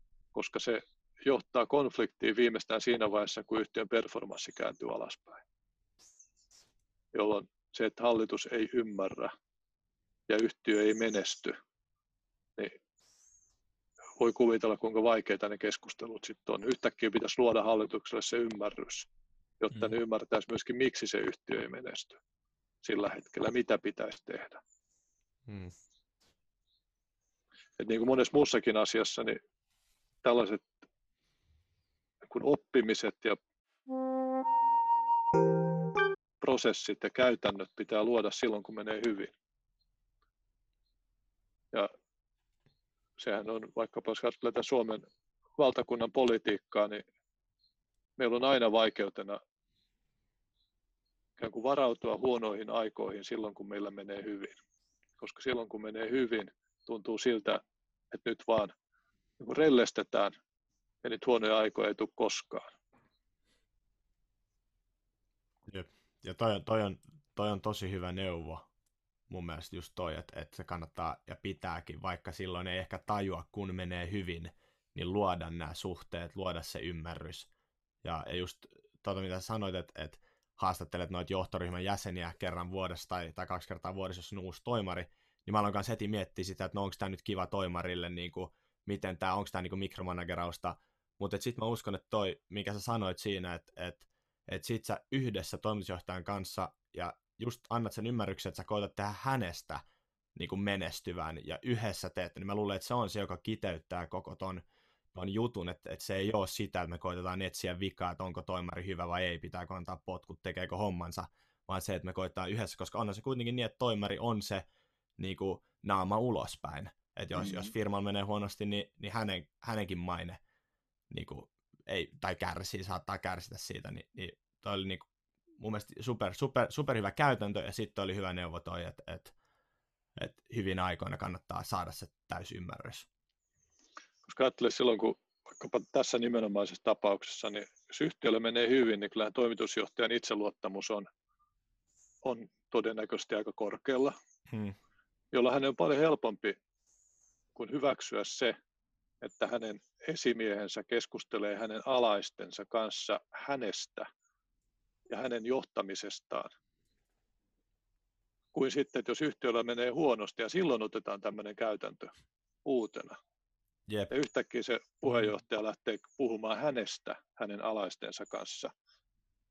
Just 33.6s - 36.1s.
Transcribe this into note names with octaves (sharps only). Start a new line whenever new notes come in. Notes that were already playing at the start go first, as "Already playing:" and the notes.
C4
A#5
E3 G4 A#4 C5
G4 G#4 D6 G6